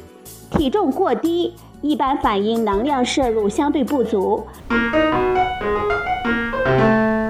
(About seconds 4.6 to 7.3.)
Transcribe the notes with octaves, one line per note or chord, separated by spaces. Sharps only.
A#3
D#4
B2
F#5
G#3
G#4
F5
F#5
A#3
C5
C3
A3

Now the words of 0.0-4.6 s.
体重过低一般反映能量摄入相对不足，